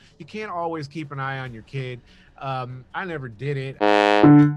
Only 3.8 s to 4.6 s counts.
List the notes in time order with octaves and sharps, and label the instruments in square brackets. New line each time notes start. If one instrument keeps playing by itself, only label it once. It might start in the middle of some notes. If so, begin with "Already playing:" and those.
Already playing: [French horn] G#2
[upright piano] D3